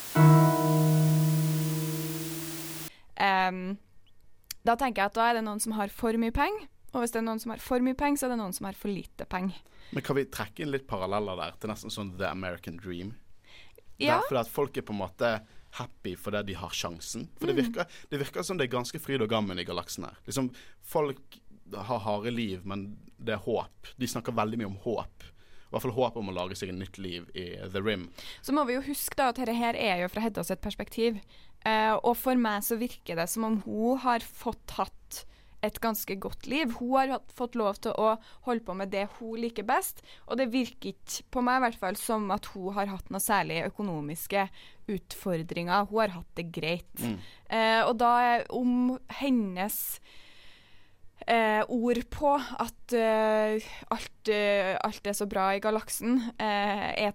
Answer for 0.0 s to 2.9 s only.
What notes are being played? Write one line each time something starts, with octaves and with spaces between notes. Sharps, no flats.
D#3 E4 F#4